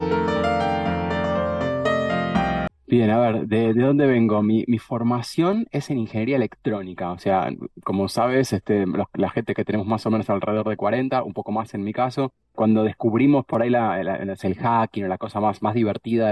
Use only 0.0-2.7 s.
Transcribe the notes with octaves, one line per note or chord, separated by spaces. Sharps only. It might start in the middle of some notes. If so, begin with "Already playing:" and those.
Already playing: F2 D#3 A4 A#4
A3 A#4
D5
F2
F5
D#3 G5
F2 F5
A3 D5
D5
F2 C5
C3 D5
A3 D#5
F3 F5
C2 G5